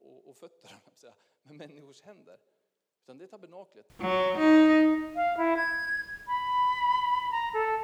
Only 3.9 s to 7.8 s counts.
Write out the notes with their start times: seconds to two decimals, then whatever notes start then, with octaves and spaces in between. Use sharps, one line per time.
4.01 F#3
4.38 D#4
5.16 F5
5.37 E4
5.57 G#6
6.28 B5
7.31 A#5
7.54 A4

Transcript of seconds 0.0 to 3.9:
och, och fötter, med människors händer. Utan det tabernaklet,